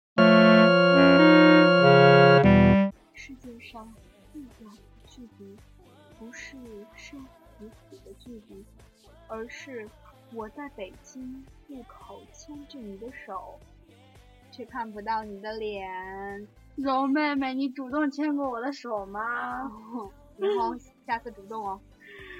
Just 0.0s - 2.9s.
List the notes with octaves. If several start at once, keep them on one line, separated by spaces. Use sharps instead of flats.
F3 A3 C#5 F6
F#2
D#4
C#3
E2 B2 G3